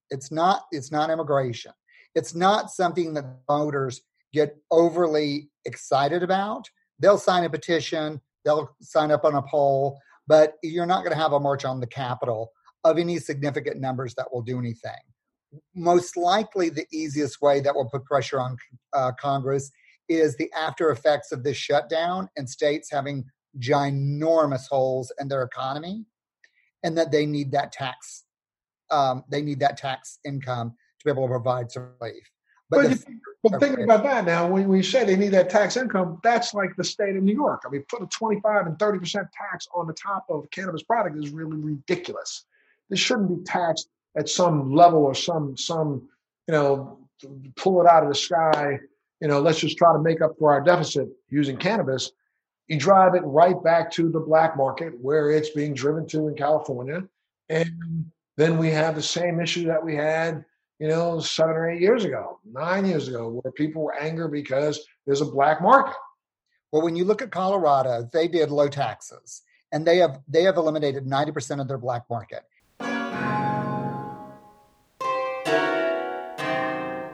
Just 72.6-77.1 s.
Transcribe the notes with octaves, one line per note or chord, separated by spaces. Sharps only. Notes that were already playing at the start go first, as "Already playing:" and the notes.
F#3 A#3 C#4 B4 C#5
C2 F#2 A#2 C#3 G#3 C#4
G4 C5
B3 C#4 E4 F#4 G4 A#4
F#2 C3 D#3 C4